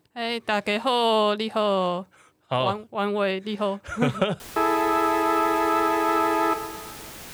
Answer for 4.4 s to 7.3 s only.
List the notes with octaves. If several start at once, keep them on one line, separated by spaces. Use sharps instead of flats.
E4 G#4 A4